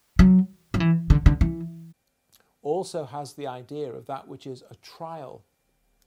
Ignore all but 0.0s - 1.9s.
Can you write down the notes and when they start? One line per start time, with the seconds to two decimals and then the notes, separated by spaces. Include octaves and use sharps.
0.19 F#3
0.74 F3
0.80 E3
1.10 D3
1.26 D3
1.41 E3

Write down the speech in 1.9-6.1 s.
also has the idea of that which is a trial.